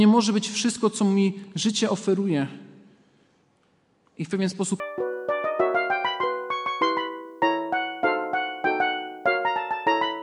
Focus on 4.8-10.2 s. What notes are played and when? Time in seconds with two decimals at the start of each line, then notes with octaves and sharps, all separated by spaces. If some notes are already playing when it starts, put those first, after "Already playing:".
Already playing: D5
4.98 F#4 B4
5.29 D5
5.44 D#5
5.59 F#4 A#4 C#5 E5
5.74 F5
5.90 G5
6.05 B5
6.20 F#4 B4 C6
6.50 C#6
6.66 C#6
6.81 E4 G4 B4 C6
6.97 B5
7.42 E4 A4 C#5 A#5
7.72 F#5
8.03 D#4 F#4 A4 C5 F5
8.33 F#5
8.64 D#4 F#4 A4 G5
8.80 F#5
9.26 F#4 A#4 C#5 F5
9.45 A#5
9.56 A5
9.71 A5
9.87 E4 A4 C#5 A#5
10.01 B5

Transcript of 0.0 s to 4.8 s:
nie może być wszystko, co mi życie oferuje. I w pewien sposób